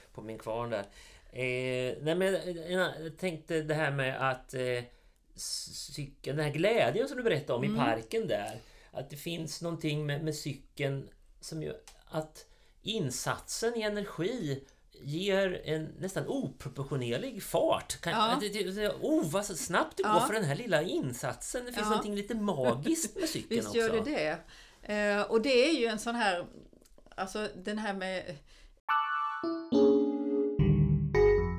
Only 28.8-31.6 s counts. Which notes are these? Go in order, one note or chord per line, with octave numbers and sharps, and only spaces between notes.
A5 C#6 D6 E6 F#6
E4
A#3 C#4 D4 G#4
A1 D2 D3 D#3 G3
G1 F#4 G#4 B5 A#6 C#7
F2